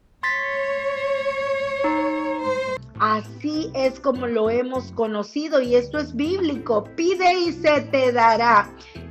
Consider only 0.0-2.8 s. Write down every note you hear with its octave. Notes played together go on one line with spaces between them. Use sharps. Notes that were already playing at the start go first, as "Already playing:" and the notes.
C#5 C6 A6 B6
D#4
C5